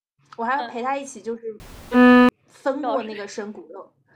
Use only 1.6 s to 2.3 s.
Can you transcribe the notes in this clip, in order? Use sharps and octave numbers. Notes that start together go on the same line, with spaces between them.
B3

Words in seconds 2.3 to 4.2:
分过那个生骨肉，